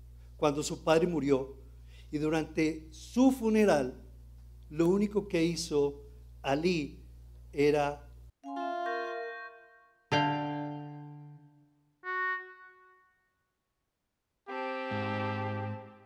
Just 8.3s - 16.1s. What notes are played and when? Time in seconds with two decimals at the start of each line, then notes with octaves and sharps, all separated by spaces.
8.44 C#4 F5 G#5 C6
8.56 F4 E5 F5
8.86 A#4 C#6 G6 A#6
10.12 D3 F5 G5
12.05 F#4
14.49 C4 G4 A5
14.91 G#2